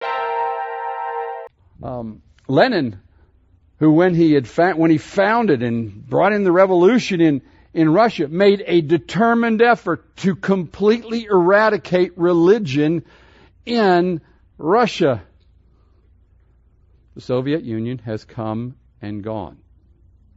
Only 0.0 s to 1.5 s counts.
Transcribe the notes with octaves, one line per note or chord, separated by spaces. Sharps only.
A#4 C5 E5 G5 A5 A#5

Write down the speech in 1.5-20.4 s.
um, Lenin, who when he had fa- when he founded and brought in the revolution in in Russia, made a determined effort to completely eradicate religion in Russia. The Soviet Union has come and gone.